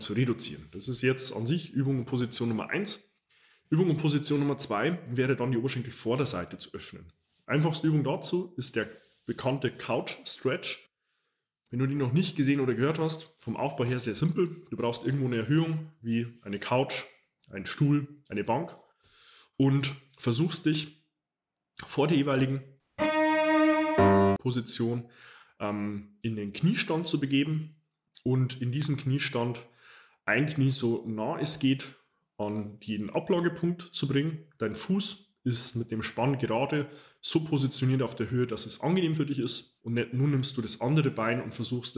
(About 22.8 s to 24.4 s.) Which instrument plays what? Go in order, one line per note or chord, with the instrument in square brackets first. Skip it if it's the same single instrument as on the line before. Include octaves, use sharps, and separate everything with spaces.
[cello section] D#4
[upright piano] G2